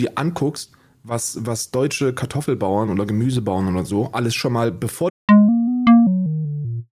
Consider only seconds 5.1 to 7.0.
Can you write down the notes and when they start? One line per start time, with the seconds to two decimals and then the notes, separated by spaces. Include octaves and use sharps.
5.29 G#3
5.49 A#3
5.67 B3
5.87 A#3
6.07 F#3
6.26 D#3
6.45 D3
6.65 A#2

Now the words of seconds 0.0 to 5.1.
dir anguckst, was, was deutsche Kartoffelbauern oder Gemüsebauern oder so alles schon mal, bevor